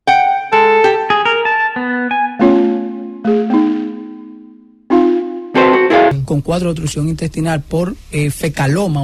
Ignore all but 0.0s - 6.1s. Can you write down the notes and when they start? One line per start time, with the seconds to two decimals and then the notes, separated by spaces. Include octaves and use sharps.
0.07 F#5 G5
0.53 G#3 A4
0.84 G4
1.10 G#4
1.25 A#4
1.45 A5
1.76 B3
2.11 G#5
2.39 A3 B3 C#4 F4 C#5
3.24 A3 G#4
3.50 B3 D#4
4.90 C4 D#4 F4 F5
5.55 C4 F#4 A4 B4 C5
5.73 F#4
5.90 E4 G#4 A4 E5 F5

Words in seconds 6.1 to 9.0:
con cuadro de obstrucción intestinal por eh, fecaloma